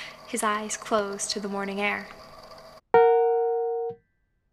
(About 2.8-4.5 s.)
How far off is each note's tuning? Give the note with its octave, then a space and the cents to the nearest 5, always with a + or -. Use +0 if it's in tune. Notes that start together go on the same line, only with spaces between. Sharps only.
A#4 -10 F#5 +0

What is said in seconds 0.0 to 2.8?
his eyes closed to the morning air.